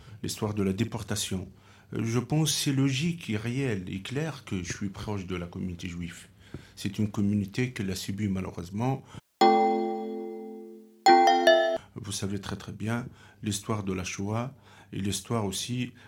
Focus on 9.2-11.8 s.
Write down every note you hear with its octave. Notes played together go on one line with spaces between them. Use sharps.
A3 C4 F4 A4 G5
C4 F4 A4 G5
F5
E5